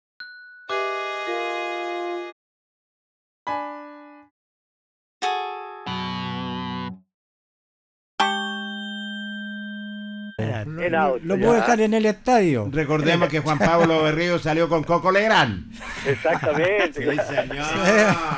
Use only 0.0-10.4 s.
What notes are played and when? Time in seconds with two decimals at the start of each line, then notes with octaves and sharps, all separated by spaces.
0.20 F#6
0.69 G4 G#4 B4 D#5 E5 D6 F#6
1.27 F4 A#4
3.47 D4 G#5 B5
5.22 F#4 G#4 A4
5.87 F#2 B2
8.20 G#3 G4 A5 C#6 G6 G7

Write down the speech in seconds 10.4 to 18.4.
En auto, Lo puedo dejar en el estadio. recordemos que Juan Pablo Berrío salió con Coco Legrand. Exactamente. Sí, señor.